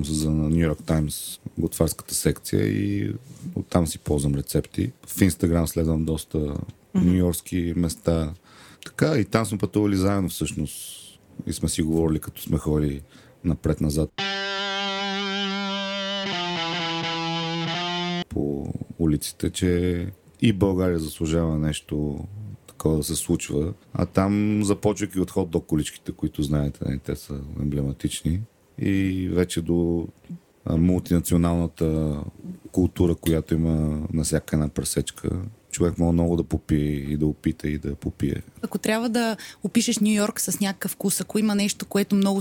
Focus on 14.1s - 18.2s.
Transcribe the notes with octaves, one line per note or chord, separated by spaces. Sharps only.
G3
G3
F3
E3
F3
E3
E3
E3
F3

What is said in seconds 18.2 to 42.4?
по улиците, че и България заслужава нещо такова да се случва. А там, започвайки от ход до количките, които знаете, не, те са емблематични, и вече до мултинационалната култура, която има на всяка една пресечка, човек може много да попие и да опита и да попие. Ако трябва да опишеш Нью Йорк с някакъв вкус, ако има нещо, което много